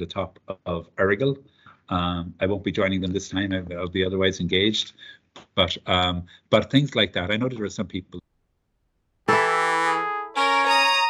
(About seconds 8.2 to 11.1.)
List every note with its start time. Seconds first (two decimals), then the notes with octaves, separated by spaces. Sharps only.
9.28 E3 E4 G4 A4
9.83 G#4
10.37 C#4 A#4 C#5
10.66 A#5 D#6